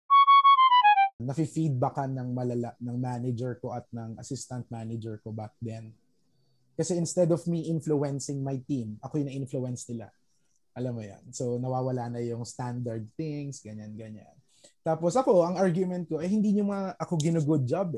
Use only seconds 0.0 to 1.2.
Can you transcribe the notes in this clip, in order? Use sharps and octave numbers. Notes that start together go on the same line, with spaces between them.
C#6
C#6
C#6
C6
B5
G#5
G5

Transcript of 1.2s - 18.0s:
nafi-feedbackan ng malala ng manager ko at ng assistant manager ko back then. Kasi instead of me influencing my team, ako yung na-influence nila. Alam mo yan. So, nawawala na yung standard things, ganyan, ganyan. Tapos ako, ang argument ko, eh, hindi nyo ma ako gino-good job